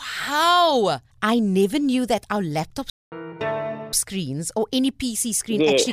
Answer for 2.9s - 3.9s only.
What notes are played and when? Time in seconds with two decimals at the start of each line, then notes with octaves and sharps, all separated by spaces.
3.12 E3 A#4
3.41 D3 A3 E5